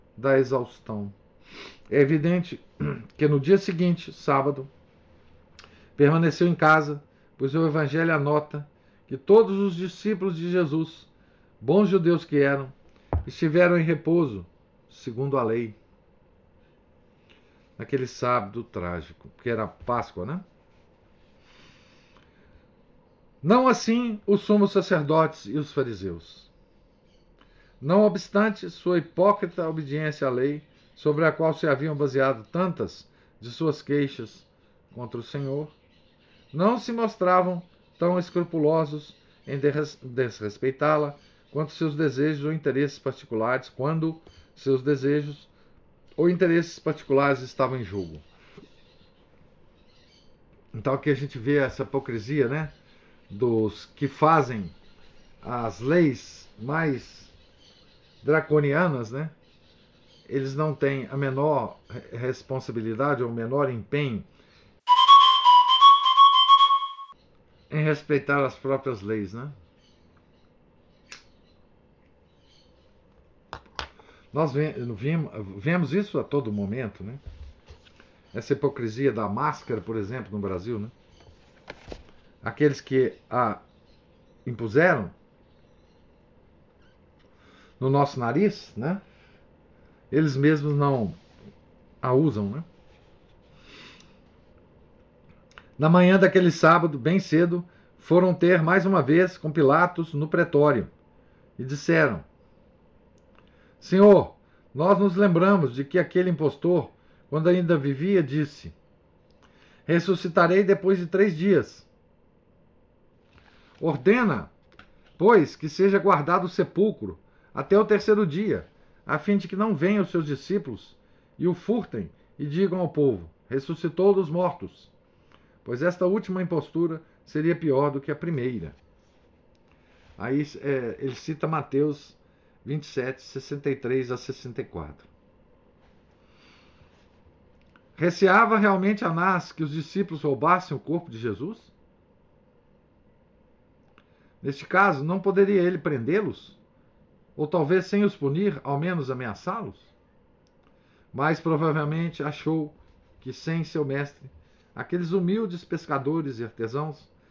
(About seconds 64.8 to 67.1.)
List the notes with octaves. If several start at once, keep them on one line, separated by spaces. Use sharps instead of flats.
B5
C6
C#6
C6
B5
C6
C#6
C6
C#6
C6
C#6
C#6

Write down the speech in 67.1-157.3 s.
em respeitar as próprias leis, né? Nós vemos isso a todo momento, né? Essa hipocrisia da máscara, por exemplo, no Brasil, né? Aqueles que a impuseram no nosso nariz, né? Eles mesmos não a usam, né? Na manhã daquele sábado, bem cedo, foram ter mais uma vez com Pilatos no pretório e disseram: Senhor, nós nos lembramos de que aquele impostor, quando ainda vivia, disse: Ressuscitarei depois de três dias. Ordena, pois, que seja guardado o sepulcro até o terceiro dia a fim de que não venham os seus discípulos e o furtem e digam ao povo: ressuscitou dos mortos. Pois esta última impostura seria pior do que a primeira. Aí é, ele cita Mateus 27, 63 a 64. Receava realmente Anás que os discípulos roubassem o corpo de Jesus? Neste caso, não poderia ele prendê-los? Ou talvez sem os punir, ao menos ameaçá-los? Mas provavelmente achou que sem seu mestre, aqueles humildes pescadores e artesãos